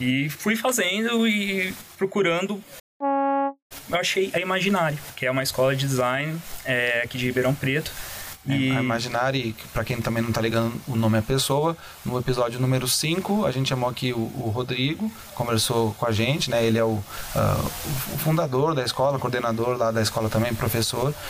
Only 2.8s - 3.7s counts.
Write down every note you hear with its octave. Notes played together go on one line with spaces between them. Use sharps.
C#4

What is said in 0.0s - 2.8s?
E fui fazendo e procurando,